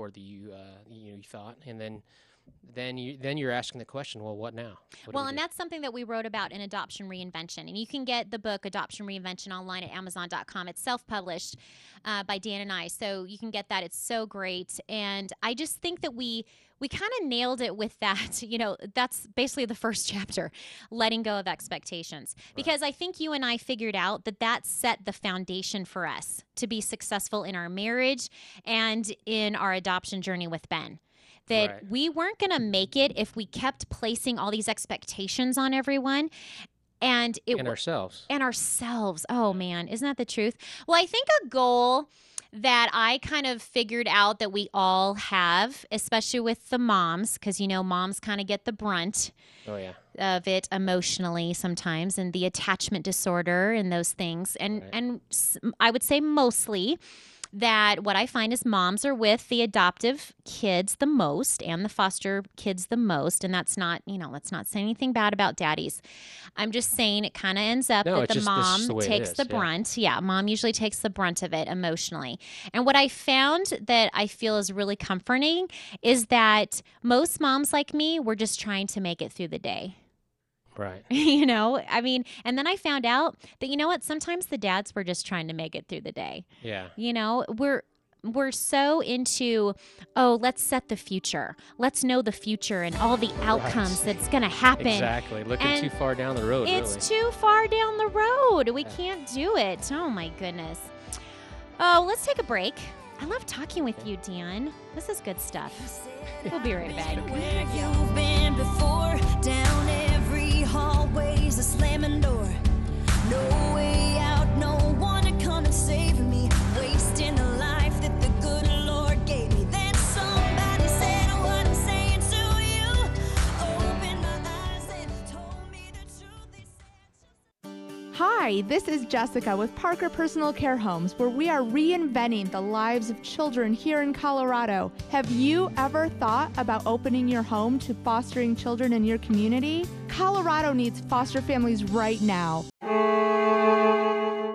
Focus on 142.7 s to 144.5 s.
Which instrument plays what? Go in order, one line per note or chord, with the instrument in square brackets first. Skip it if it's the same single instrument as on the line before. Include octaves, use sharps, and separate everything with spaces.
[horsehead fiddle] A3 G#4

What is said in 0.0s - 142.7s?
or the you uh, you, know, you thought, and then then you then you're asking the question, well, what now? What well, we and do? that's something that we wrote about in Adoption Reinvention. And you can get the book Adoption Reinvention online at Amazon.com. It's self published uh, by Dan and I. So you can get that. It's so great. And I just think that we. We kind of nailed it with that. You know, that's basically the first chapter, letting go of expectations. Because I think you and I figured out that that set the foundation for us to be successful in our marriage and in our adoption journey with Ben that Right. we weren't going to make it if we kept placing all these expectations on everyone and it and ourselves. and ourselves. Oh man, isn't that the truth? Well, I think a goal that I kind of figured out that we all have, especially with the moms, because you know, moms kind of get the brunt Oh yeah. of it emotionally sometimes and the attachment disorder and those things and Right. and i would say mostly that what I find is moms are with the adoptive kids the most and the foster kids the most and that's not you know let's not say anything bad about daddies. I'm just saying it kind of ends up No, that the just- mom the takes is, the yeah. brunt. Yeah mom usually takes the brunt of it emotionally. And what I found that I feel is really comforting is that most moms like me were just trying to make it through the day Right. you know i mean and then i found out that you know what sometimes the dads were just trying to make it through the day Yeah. you know we're we're so into oh let's set the future let's know the future and all the outcomes that's going to happen Exactly. Looking And too far down the road. it's really. too far down the road we Yeah. can't do it oh my goodness oh let's take a break i love talking with you dan this is good stuff we'll be right back Hallway's a slamming door. No way out, no one to come and save me. Wasting the life that the good Lord gave me. Then somebody said saying to you. Opened my eyes and told me the truth. Hi, this is Jessica with Parker Personal Care Homes, where we are reinventing the lives of children here in Colorado. Have you ever thought about opening your home to fostering children in your community? Colorado needs foster families right now.